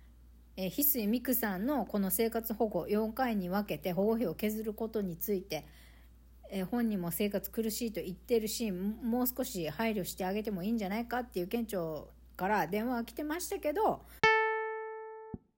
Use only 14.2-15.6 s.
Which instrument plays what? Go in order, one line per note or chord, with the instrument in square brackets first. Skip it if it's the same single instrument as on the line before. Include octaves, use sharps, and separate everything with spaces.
[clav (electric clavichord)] A4